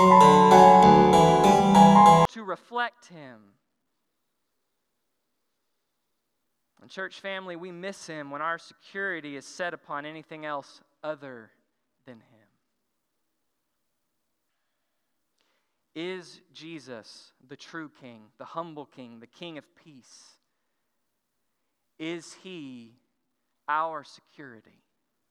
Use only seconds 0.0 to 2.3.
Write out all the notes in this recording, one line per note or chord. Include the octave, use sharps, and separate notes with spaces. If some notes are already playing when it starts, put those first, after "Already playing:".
Already playing: F#3 A#5 C6
A5 B5
D3
F#3 F#5 G#5
D2
E3
G3
E3 G#5 A#5
A#5 C6
E3